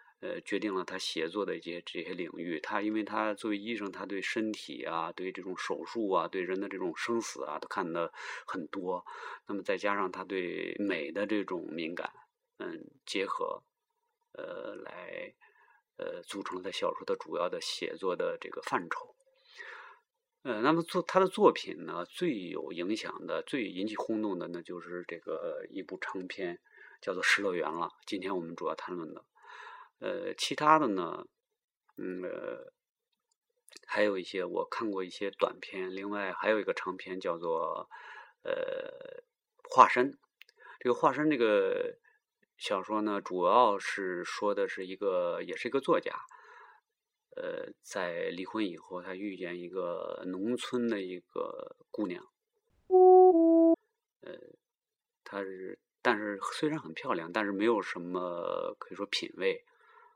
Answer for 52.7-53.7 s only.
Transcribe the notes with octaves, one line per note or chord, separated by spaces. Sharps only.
F#4
E4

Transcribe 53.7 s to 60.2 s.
呃，她是，但是虽然很漂亮，但是没有什么可以说品味。